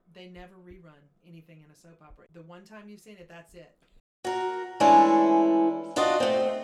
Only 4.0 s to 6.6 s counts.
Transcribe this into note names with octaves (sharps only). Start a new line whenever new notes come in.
F#4 A#4
E3 G#3 A3 C#4 D4 E4
D4 F4 F#4 D5 D#5
A3 C4